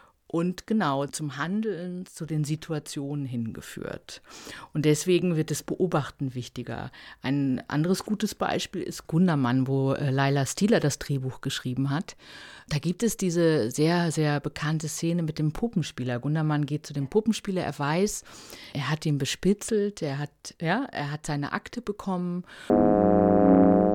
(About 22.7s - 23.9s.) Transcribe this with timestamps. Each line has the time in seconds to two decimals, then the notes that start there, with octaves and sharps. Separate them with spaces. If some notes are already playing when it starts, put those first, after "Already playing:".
Already playing: E2 G#2
22.95 F#2
23.40 F#2